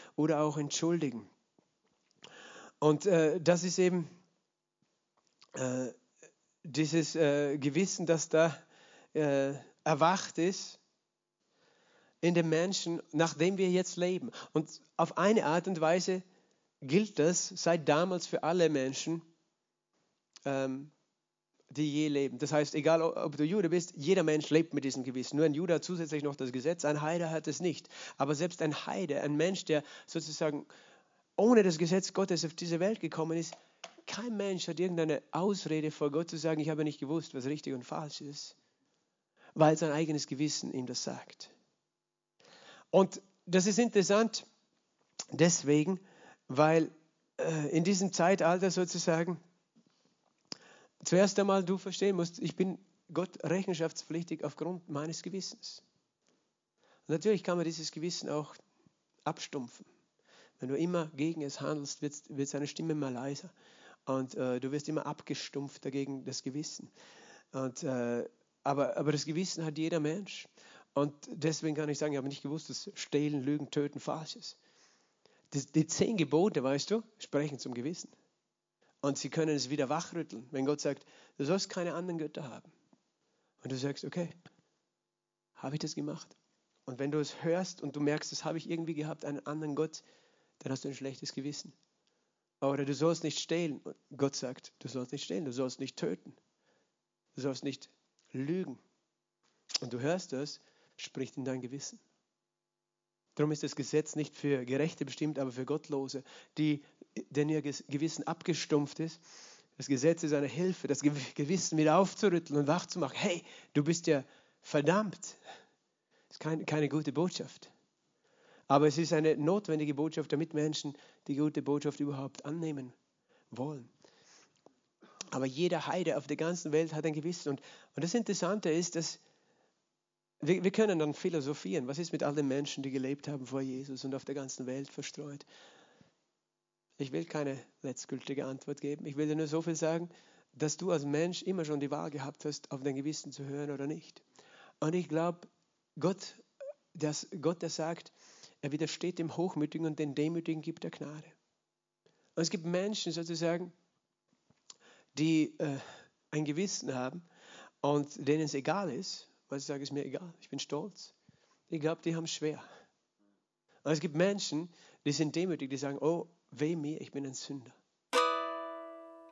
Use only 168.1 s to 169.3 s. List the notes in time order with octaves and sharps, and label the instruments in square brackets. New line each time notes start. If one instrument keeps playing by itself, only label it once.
[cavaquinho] E4 B4 D5 D#6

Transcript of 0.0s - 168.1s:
oder auch entschuldigen. Und äh, das ist eben äh, dieses äh, Gewissen, das da äh, erwacht ist in den Menschen, nachdem wir jetzt leben. Und auf eine Art und Weise gilt das seit damals für alle Menschen. Ähm, die je leben. Das heißt, egal ob du Jude bist, jeder Mensch lebt mit diesem Gewissen. Nur ein Jude hat zusätzlich noch das Gesetz, ein Heide hat es nicht. Aber selbst ein Heide, ein Mensch, der sozusagen ohne das Gesetz Gottes auf diese Welt gekommen ist, kein Mensch hat irgendeine Ausrede vor Gott zu sagen, ich habe nicht gewusst, was richtig und falsch ist. weil sein eigenes Gewissen ihm das sagt. Und das ist interessant deswegen, weil äh, in diesem Zeitalter sozusagen zuerst einmal du verstehen musst, ich bin Gott rechenschaftspflichtig aufgrund meines Gewissens. Und natürlich kann man dieses Gewissen auch abstumpfen. Wenn du immer gegen es handelst, wird, wird seine Stimme immer leiser. Und äh, du wirst immer abgestumpft dagegen das Gewissen. Und, äh, aber, aber das Gewissen hat jeder Mensch. Und deswegen kann ich sagen, ich habe nicht gewusst, dass Stehlen, Lügen, Töten falsch ist. Die, die zehn Gebote, weißt du, sprechen zum Gewissen. Und sie können es wieder wachrütteln, wenn Gott sagt, du sollst keine anderen Götter haben. Und du sagst, okay, habe ich das gemacht? Und wenn du es hörst und du merkst, das habe ich irgendwie gehabt, einen anderen Gott, dann hast du ein schlechtes Gewissen. Oder du sollst nicht stehlen. Gott sagt, du sollst nicht stehlen, du sollst nicht töten. Du sollst nicht lügen. Und du hörst das, spricht in dein Gewissen. Darum ist das Gesetz nicht für Gerechte bestimmt, aber für Gottlose, die, denen ihr Gewissen abgestumpft ist. Das Gesetz ist eine Hilfe, das Gewissen wieder aufzurütteln und wachzumachen. Hey, du bist ja verdammt. Das ist keine, keine gute Botschaft. Aber es ist eine notwendige Botschaft, damit Menschen die gute Botschaft überhaupt annehmen wollen. Aber jeder Heide auf der ganzen Welt hat ein Gewissen. Und, und das Interessante ist, dass wir, wir können dann philosophieren. Was ist mit all den Menschen, die gelebt haben vor Jesus und auf der ganzen Welt verstreut? Ich will keine letztgültige Antwort geben. Ich will dir nur so viel sagen, dass du als Mensch immer schon die Wahl gehabt hast, auf dein Gewissen zu hören oder nicht. Und ich glaube, Gott, dass Gott, der sagt, er widersteht dem Hochmütigen und den Demütigen gibt er Gnade. Und es gibt Menschen sozusagen, die äh, ein Gewissen haben und denen es egal ist, weil sie sagen, es ist mir egal, ich bin stolz. Ich glaube, die haben es schwer. Und es gibt Menschen, die sind demütig, die sagen, oh, weh mir, ich bin ein Sünder.